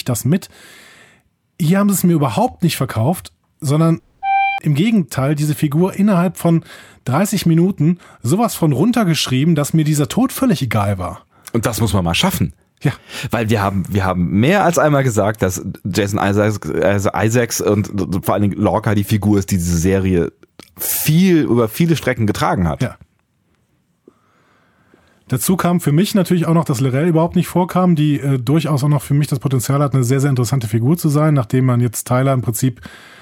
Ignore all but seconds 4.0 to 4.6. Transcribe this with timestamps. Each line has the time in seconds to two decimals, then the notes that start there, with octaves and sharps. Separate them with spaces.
4.22 G5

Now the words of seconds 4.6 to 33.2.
im Gegenteil, diese Figur innerhalb von 30 Minuten sowas von runtergeschrieben, dass mir dieser Tod völlig egal war. Und das muss man mal schaffen. Ja. Weil wir haben, wir haben mehr als einmal gesagt, dass Jason Isaacs, also Isaacs und vor allen Dingen Lorca die Figur ist, die diese Serie viel, über viele Strecken getragen hat. Ja. Dazu kam für mich natürlich auch noch, dass Lorel überhaupt nicht vorkam, die äh, durchaus auch noch für mich das Potenzial hat, eine sehr, sehr interessante Figur zu sein, nachdem man jetzt Tyler im Prinzip